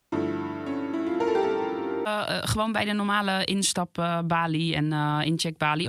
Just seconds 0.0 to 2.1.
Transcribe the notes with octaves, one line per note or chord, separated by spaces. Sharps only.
G2 D3 F3 A3 E4
C#4
E4
F4
A#4
A4
G4
A4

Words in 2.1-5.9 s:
eh, gewoon bij de normale instap eh, balie en eh incheck balie?